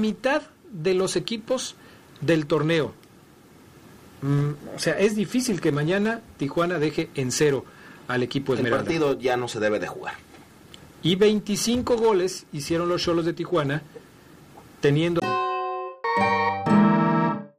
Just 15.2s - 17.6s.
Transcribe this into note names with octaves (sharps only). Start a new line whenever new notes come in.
F#4 C5
A#4 C#6
G2 G5
D3 E3 G#3 A#3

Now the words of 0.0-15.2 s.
mitad de los equipos del torneo. Mm, o sea, es difícil que mañana Tijuana deje en cero al equipo El Esmeralda. partido ya no se debe de jugar. Y 25 goles hicieron los Cholos de Tijuana, teniendo